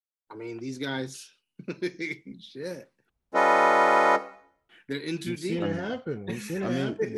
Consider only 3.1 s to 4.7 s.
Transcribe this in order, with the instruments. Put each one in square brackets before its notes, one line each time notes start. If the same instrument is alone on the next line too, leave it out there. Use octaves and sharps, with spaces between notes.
[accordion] G3 C#4 F4 A4 B4 D#5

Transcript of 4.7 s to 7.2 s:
they're in too We've deep. seen it happen. We've seen it I mean, happen.